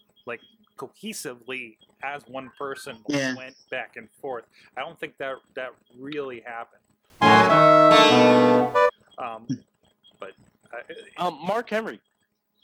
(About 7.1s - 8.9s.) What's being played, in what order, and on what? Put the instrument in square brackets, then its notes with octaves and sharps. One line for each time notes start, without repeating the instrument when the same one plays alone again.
[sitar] F#2 F#3 [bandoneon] A2 G#5 C6
[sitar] D#3 [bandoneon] E5
[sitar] G2 A3 A#3
[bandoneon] B2 B3
B4 D5